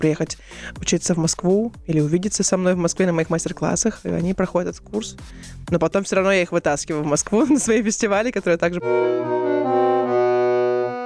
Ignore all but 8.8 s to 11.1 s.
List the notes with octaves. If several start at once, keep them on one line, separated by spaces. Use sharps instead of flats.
B2 A#4
E4
B2 D#4
D4
B2 C4
B2 B3